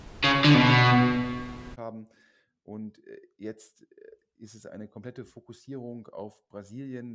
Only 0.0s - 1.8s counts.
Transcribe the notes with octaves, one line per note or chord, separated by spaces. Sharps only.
C#3
D3
B2